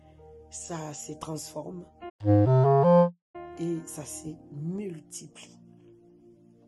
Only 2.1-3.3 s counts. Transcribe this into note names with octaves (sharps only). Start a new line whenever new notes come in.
G#2
C3
C#3
F3